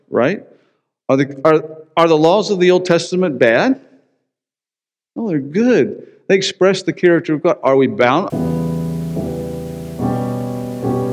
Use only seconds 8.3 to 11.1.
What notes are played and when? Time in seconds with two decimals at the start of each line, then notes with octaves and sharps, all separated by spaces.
8.32 E2 C#3 E3 G3 B3
9.16 E2 C#3 E3 G3 B3
9.99 B2 G3 C#4 G4
10.82 B2 G3 C#4 G4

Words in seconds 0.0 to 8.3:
right? Are the, are, are the laws of the Old Testament bad? No, they're good. They express the character of God. Are we bound?